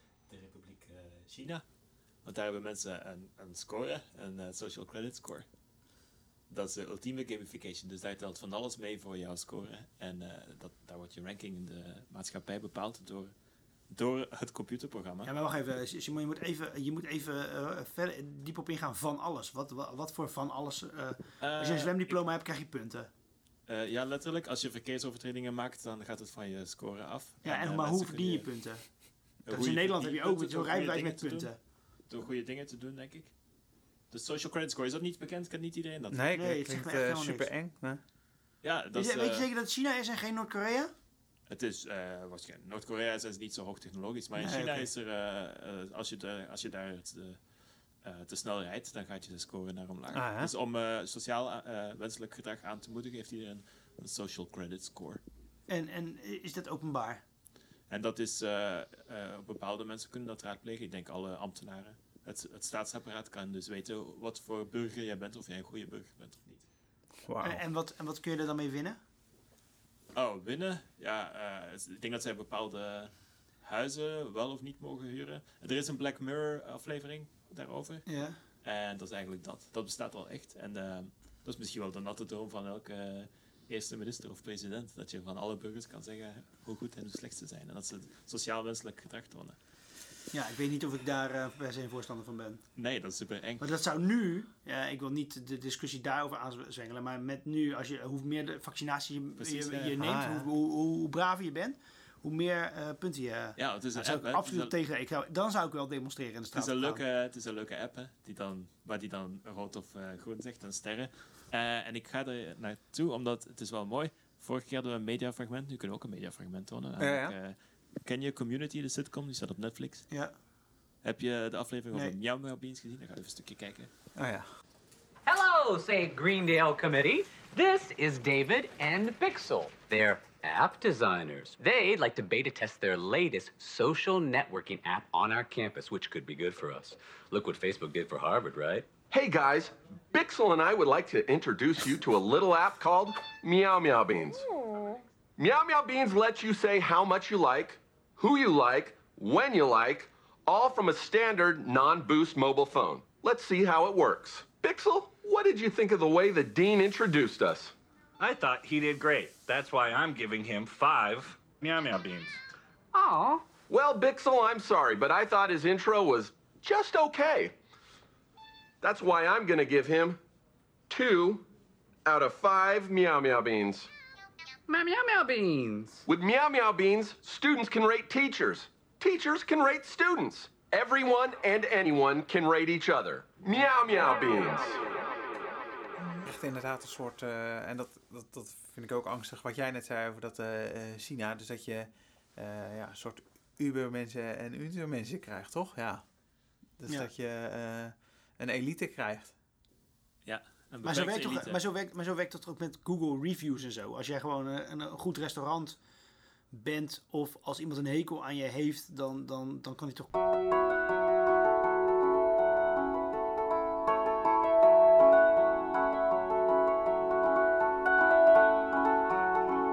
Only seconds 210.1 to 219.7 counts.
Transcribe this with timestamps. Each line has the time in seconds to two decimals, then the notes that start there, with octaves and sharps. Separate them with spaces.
210.14 F#3 E5
210.33 E5
210.51 B3 E4 C#5
210.70 F#5
210.89 F#3 E5
211.08 F#4
211.26 B3 E4 F#4
211.45 A4
211.64 F#3 A4
211.88 A4
212.01 C#4 E4
212.14 A4
212.38 F#3 F#5
212.57 F#5
212.76 C#4 E4
212.94 B4
213.13 A3 A4
213.38 A4
213.51 E4
213.87 A3 C#5
214.06 A4
214.25 E4 A4
214.44 E5
214.62 F#3 E5
214.99 A3 C#4 E4
215.12 F#5
215.37 F#3 E5
215.74 A3 C#4 E4 F#5
215.93 E5
216.11 F#3 C#5
216.30 A4
216.48 C#4 E4 B4
216.67 C#5
216.86 F#3 E5
217.11 F#4
217.23 C#4 E4
217.36 F#4
217.60 A3 A4
217.86 F#5
217.98 C#4 E4
218.11 E5
218.27 E5
218.35 A3 F#5
218.73 C#4 E4
218.85 A4
219.10 F#3 F#4
219.35 A4
219.48 A3 C#4 E4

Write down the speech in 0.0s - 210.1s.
de Republiek eh, China. Want daar hebben mensen een, een score, een social credit score. Dat is de ultieme gamification, dus daar telt van alles mee voor jouw score. En eh, dat, daar wordt je ranking in de maatschappij bepaald door, door het computerprogramma. ja, maar wacht even. Simon, je moet even, je moet even eh, diep op ingaan van alles. Wat, wat, wat voor van alles? eh, als je een zwemdiploma hebt, krijg je punten. Ja, letterlijk. Als je verkeersovertredingen maakt, dan gaat het van je score af. Ja, en, maar hoe verdien je punten? Dat is in Nederland heb je ook zo'n rijbewijs met doen. punten. Door goede dingen te doen, denk ik. De social credit score, is dat niet bekend? Kent niet iedereen dat? Nee, Nee, het klinkt eh, super eng. Nee. Ja, dat Weet is, je, weet je eh, zeker dat het China is en geen Noord-Korea? Het is eh, waarschijnlijk. Noord-Korea is, is niet zo hoog technologisch, maar in Nee, China is er. als, je de, als je daar te, eh, te snel rijdt, dan gaat je de score naar omlaag. Ah, dus om eh, sociaal eh, wenselijk gedrag aan te moedigen, heeft iedereen een social credit score. En, en is dat openbaar? En dat is. eh, eh, bepaalde mensen kunnen dat raadplegen. Ik denk alle ambtenaren. Het, het staatsapparaat kan dus weten wat voor burger jij bent, of jij een goede burger bent of niet. En, en, wat, en wat kun je er dan mee winnen? Oh, winnen? Ja, eh, ik denk dat zij bepaalde huizen wel of niet mogen huren. Er is een Black Mirror aflevering daarover. Ja. En dat is eigenlijk dat. Dat bestaat al echt. En eh, dat is misschien wel de natte droom van elke eerste minister of president. Dat je van alle burgers kan zeggen hoe goed en hoe slecht ze zijn. En dat ze sociaal wenselijk gedrag tonen. Ja, ik weet niet of ik daar eh, per se een voorstander van ben. Nee, dat is super eng. Maar dat zou nu, ja, ik wil niet de discussie daarover aanzwengelen, maar met nu, als je, hoe meer de vaccinatie je, Precies, je, neemt, Ah, ja. hoe, hoe, hoe, hoe braver je bent, hoe meer eh, punten je... Ja, het is een app. absoluut Het een- tegen. Ik zou, dan zou ik wel demonstreren in de Het straat. is, een leuke, het is een leuke app, hè, die dan, waar die dan rood of eh, groen zegt en sterren. Eh, en ik ga er naartoe, omdat het is wel mooi. Vorige keer hadden we een mediafragment, nu kunnen we ook een mediafragment tonen. Ja, ja. Namelijk, ken je Community, de sitcom? Die staat op Netflix. Ja. Heb je de aflevering Nee. over Meow Meow Beans gezien? Dan ga ik even een stukje kijken. Oh ja. Hello, say Greendale Committee. This is David and Pixel. They're app designers. They'd like to beta test their latest social networking app on our campus, which could be good for us. Look what Facebook did for Harvard, right? Hey guys, Bixel and I would like to introduce you to a little app called Meow Meow Beans. Meow Meow Beans lets you say how much you like, who you like, when you like, all from a standard non boost mobile phone. Let's see how it works. Bixel, what did you think of the way the Dean introduced us? I thought he did great. That's why I'm giving him five meow meow beans. Aw. Well, Bixel, I'm sorry, but I thought his intro was just okay. That's why I'm gonna give him two out of five Meow Meow Beans. Meow meow meow beans. With Meow Meow Beans, students can rate teachers. Teachers can rate students. Everyone and anyone can rate each other. Meow Meow Beans. Echt inderdaad een soort, eh, en dat, dat, dat vind ik ook angstig, wat jij net zei over dat eh, eh, China. Dus dat je eh, ja, een soort Uber-mensen en Uber-mensen krijgt, toch? Ja. Dus Ja. dat je eh, een elite krijgt. Ja, een Maar zo, werkt toch, maar, zo werkt, maar zo werkt dat ook met Google Reviews en zo. Als jij gewoon een, een, een goed restaurant bent of als iemand een hekel aan je heeft, dan, dan, dan kan hij toch